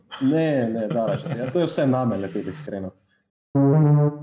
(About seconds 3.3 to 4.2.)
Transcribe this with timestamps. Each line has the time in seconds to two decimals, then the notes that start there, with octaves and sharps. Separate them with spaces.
3.55 C#3
3.73 D#3
3.83 D3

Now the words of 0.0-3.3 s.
ne, ne, da, ja, to je vse name letelo, iskreno.